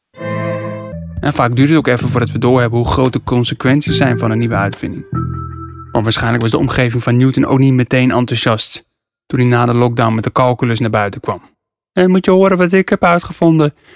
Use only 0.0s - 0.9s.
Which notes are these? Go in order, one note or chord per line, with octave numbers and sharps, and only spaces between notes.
A2 E3 G#3 C5